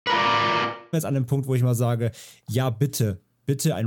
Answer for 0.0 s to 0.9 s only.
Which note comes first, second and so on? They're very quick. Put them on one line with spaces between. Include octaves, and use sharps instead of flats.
B4 A#4 F4 D5